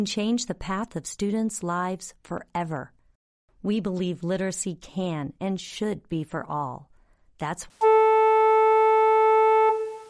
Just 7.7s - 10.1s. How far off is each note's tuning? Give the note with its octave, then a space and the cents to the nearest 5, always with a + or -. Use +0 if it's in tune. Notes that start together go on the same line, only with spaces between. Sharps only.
A4 -5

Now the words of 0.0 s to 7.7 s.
change the path of students' lives forever. We believe literacy can and should be for all. That's